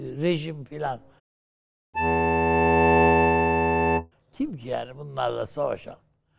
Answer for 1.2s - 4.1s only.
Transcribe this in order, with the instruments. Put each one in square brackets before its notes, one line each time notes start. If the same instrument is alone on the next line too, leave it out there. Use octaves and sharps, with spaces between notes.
[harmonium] E2 A5